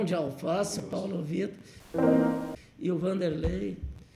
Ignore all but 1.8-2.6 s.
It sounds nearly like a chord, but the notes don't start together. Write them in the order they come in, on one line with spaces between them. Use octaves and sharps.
E3 C4 A#3 D#4